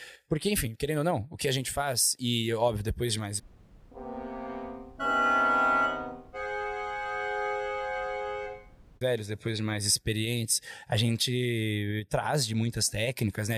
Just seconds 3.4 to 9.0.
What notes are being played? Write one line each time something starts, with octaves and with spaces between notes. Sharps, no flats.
C3 A#3 B3
C3 D#3 B3 C#4 E5 F#6
G#4 C5 F#5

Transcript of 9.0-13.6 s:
velhos, depois de mais experientes, a gente traz de muitas técnicas, né?